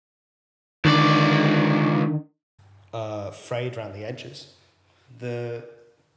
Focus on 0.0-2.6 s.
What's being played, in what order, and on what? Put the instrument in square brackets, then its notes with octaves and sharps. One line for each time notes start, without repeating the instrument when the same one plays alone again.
[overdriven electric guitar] C#2 D5 [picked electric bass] D3 D#3